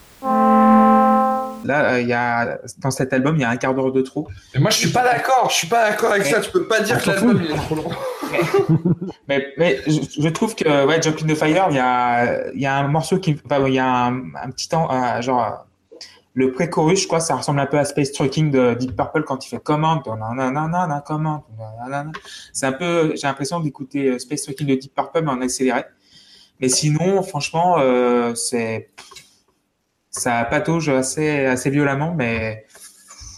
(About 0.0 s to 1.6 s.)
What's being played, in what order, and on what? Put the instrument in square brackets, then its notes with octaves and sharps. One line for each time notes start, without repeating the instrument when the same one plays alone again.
[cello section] A3 [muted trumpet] C4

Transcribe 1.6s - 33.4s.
Là, euh, il y a dans cet album, il y a un quart d'heure de trop. Mais moi, je suis pas d'accord. Je suis pas d'accord avec ça. Tu peux pas dire que l'album il est trop long. Mais, mais je, je trouve que ouais, Jump in the Fire, il y a, il y a un morceau qui, enfin, il y a un, un petit temps, euh, genre le pré-chorus, je crois, ça ressemble un peu à Space Trucking de Deep Purple quand il fait command, nanana, command, nanana. C'est un peu, j'ai l'impression d'écouter euh, Space Trucking de Deep Purple mais en accéléré. Mais sinon, franchement, euh, c'est, ça patauge assez, assez violemment, mais